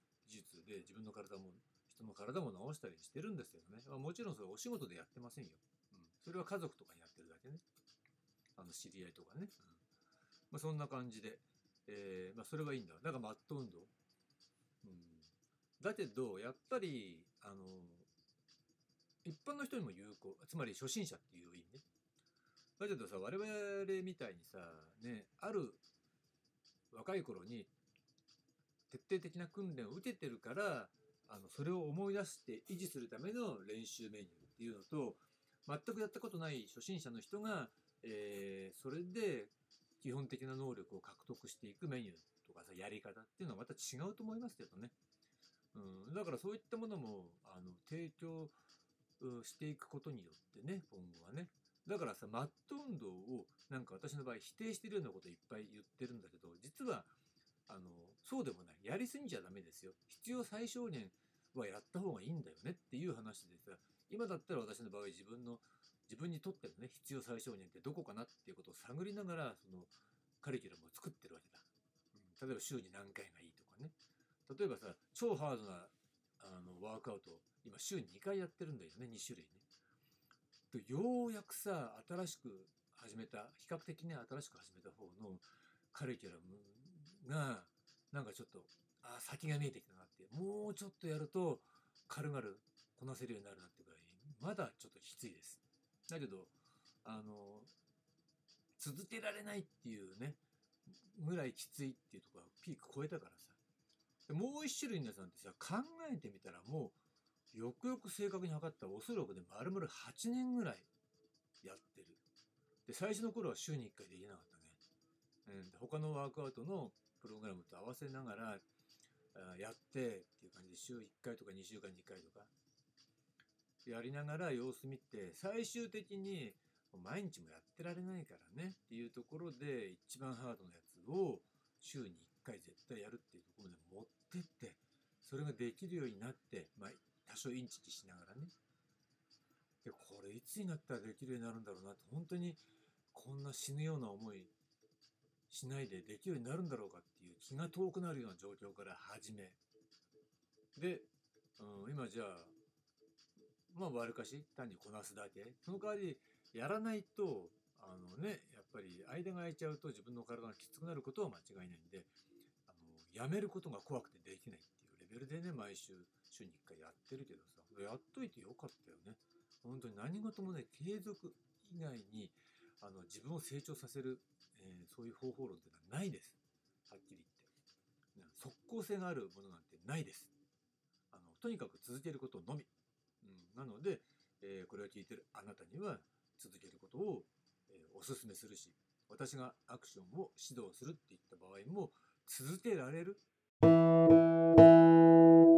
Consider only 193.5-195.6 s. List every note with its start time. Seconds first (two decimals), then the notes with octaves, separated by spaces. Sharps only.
193.63 E3
194.10 E3
194.58 E3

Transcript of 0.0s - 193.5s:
技術で自分の体も、人の体も治したりしてるんですけどね。まあ、もちろんそれお仕事でやってませんよ。うん。それは家族とかにやってるだけね。あの、知り合いとかね。うん。まあ、そんな感じで。えー、まあ、それはいいんだ。だからマット運動。うん。だけど、やっぱり、あの、一般の人にも有効。つまり初心者っていう意味ね。だけどさ、我々みたいにさ、ね、ある若い頃に徹底的な訓練を受けてるからあのそれを思い出して維持するための練習メニューっていうのと全くやったことない初心者の人が、えー、それで基本的な能力を獲得していくメニューとかさやり方っていうのはまた違うと思いますけどね、うん、だからそういったものもあの提供していくことによってね今後はねだからさ、マット運動をなんか私の場合否定してるようなこといっぱい言ってるんだけど、実は、あの、そうでもない。やりすぎちゃダメですよ。必要最小限はやった方がいいんだよねっていう話でさ、今だったら私の場合自分の、自分にとってのね、必要最小限ってどこかなっていうことを探りながら、その、カリキュラムを作ってるわけだ。うん、例えば週に何回がいいとかね。例えばさ、超ハードな あのワークアウト今週2回やってるんだよね、2種類ね。とようやくさ新しく始めた比較的ね新しく始めた方のカリキュラムがなんかちょっとあ先が見えてきたなってもうちょっとやると軽々こなせるようになるなってぐらいまだちょっときついです。だけどあの続けられないっていうねぐらいきついっていうところはピーク超えたからさ。もう一種類のやつなんてさ考えてみたらもう よくよく正確に測ったらおそらくね、丸々8年ぐらい やってる。で、最初の頃は週に1回できなかったね。うん、他のワークアウトのプログラムと合わせながら やってっていう感じで週1回とか2週間に1回とか やりながら様子見て最終的に毎日もやってられないからねっていうところで一番ハードなやつを 週に1回絶対やるっていうところで持ってって それができるようになって、まあ、多少インチキしながらね。でこれいつになったらできるようになるんだろうなって本当にこんな死ぬような思いしないでできるようになるんだろうかっていう気が遠くなるような状況から始め。で、うん、今じゃあまあわりかし単にこなすだけ。その代わりやらないとあのねやっぱり間が空いちゃうと自分の体がきつくなることは間違いないんであのやめることが怖くてできないって ベルでね毎週週に1回やってるけどさやっといてよかったよね。本当に何事もね継続以外にあの自分を成長させる、えー、そういう方法論っていうのはないです。はっきり言って。即効性があるものなんてないです。あのとにかく続けることのみ、うん、なので、えー、これを聞いてるあなたには続けることを、えー、お勧めするし私がアクションを指導するっていった場合も続けられる